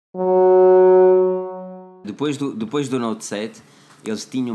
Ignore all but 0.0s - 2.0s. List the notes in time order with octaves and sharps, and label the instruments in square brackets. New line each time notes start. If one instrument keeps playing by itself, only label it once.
[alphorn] F#3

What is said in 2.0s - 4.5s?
depois, do, depois do Note 7 eles tinham